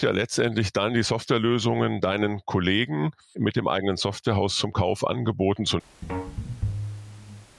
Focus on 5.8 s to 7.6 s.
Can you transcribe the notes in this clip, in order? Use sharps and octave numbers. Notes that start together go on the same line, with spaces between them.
E2
F#2
D#3
A2
B2
G#2